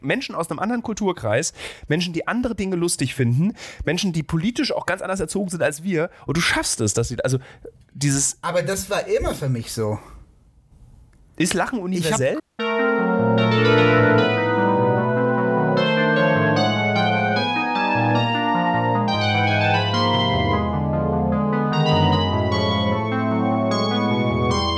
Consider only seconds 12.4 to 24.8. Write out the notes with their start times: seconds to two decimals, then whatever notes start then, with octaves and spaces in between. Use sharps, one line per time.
12.59 A3 A#4
12.79 C4
12.98 F#3
13.19 A#2
13.38 A3 A#4
13.51 A4
13.58 D4
13.64 B4
13.78 F3 A#4
13.97 A2
14.18 B3 B4
14.37 D#4
14.57 G3
14.77 B2
14.97 A3
15.16 C4
15.37 F#3
15.57 D#3
15.76 A3 C5
15.97 D4
16.16 F3 C#5
16.35 A2
16.56 G#3 F#5
16.76 A2
16.95 F3 G5
17.16 A2
17.36 B3 G#5
17.56 D#4
17.75 G3 A5
17.95 A#2
18.14 A#3 A#5
18.34 D4
18.54 F3
18.74 A#2
18.95 G#3
19.08 G5
19.14 G#2
19.21 F#5
19.34 E3
19.47 G#5
19.54 G#2
19.61 A5
19.74 F3 B5
19.93 A#3 C6
20.13 C3
20.33 E2
20.53 G#3
20.73 D3
20.93 F3
21.12 D3
21.32 G#3
21.52 B3
21.72 D#3 A#5
21.86 B5
21.92 F#2
22.12 G#3 B5
22.32 A2
22.52 F3 C#6
22.71 A2 C#6
22.91 A3
23.11 C4
23.31 F#3
23.51 A2
23.71 G#3 C#6
23.91 B3
24.10 B2
24.30 E2
24.50 G3 C6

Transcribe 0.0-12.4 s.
Menschen aus einem anderen Kulturkreis, Menschen, die andere Dinge lustig finden, Menschen, die politisch auch ganz anders erzogen sind als wir, und du schaffst es, dass sie, also dieses. Aber das war immer für mich so. Ist Lachen universell?